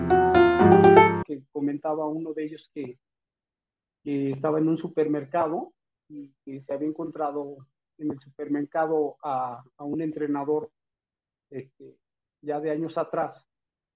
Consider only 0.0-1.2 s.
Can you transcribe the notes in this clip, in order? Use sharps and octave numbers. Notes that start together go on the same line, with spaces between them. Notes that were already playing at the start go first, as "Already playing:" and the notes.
Already playing: E2 C3 F3
F#4
F4
G#2 F3 F#4
G4
G4
A4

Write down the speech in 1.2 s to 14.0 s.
Que comentaba uno de ellos que, que estaba en un supermercado y que se había encontrado en el supermercado a, a un entrenador este, ya de años atrás